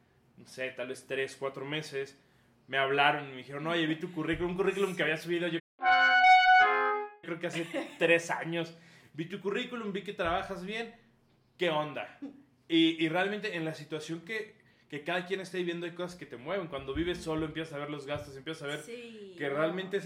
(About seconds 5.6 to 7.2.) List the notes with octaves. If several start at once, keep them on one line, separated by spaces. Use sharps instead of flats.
C4 F4 F#5
F#5
C4 F4 G#4